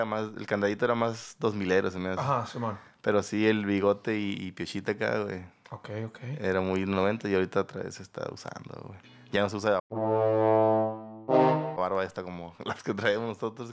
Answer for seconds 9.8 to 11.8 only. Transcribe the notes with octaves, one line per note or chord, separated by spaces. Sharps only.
A2
C3 D#3